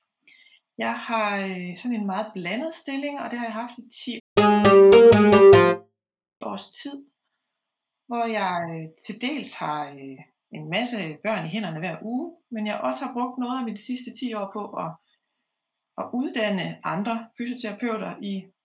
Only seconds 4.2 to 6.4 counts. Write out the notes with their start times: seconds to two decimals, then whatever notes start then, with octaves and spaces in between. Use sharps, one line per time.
4.37 G#3 G#4
4.65 G3 G4
4.92 A#3 A#4
5.12 G#3 G#4
5.32 G3 G4
5.53 F3 F4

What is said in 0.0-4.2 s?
Jeg har øh, sådan en meget blandet stilling, og det har jeg haft i 10